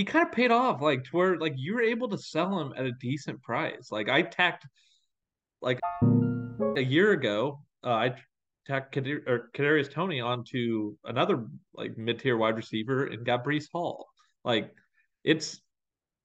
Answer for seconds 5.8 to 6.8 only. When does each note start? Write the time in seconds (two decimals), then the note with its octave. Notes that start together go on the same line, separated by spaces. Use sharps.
5.82 F5 A5 C#6 D#6
6.02 A#2 D3 F#3 A3 B3 A#4
6.22 F6
6.59 A3 G#4 C5 C#5 C#6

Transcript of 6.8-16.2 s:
a year ago. Uh, I tack Kadir, or Kadarius Toney onto another like mid tier wide receiver and got Breece Hall. Like it's,